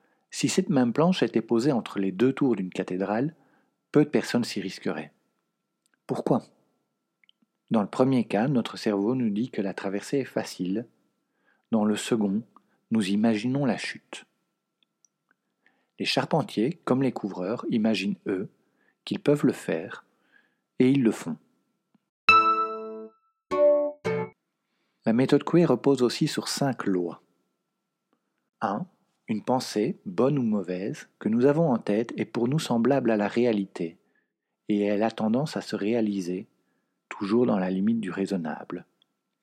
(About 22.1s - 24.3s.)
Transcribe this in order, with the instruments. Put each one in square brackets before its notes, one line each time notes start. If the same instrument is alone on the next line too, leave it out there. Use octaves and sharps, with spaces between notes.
[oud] A3 E4 [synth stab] E6
[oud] D4 F#4
B2 F3 A4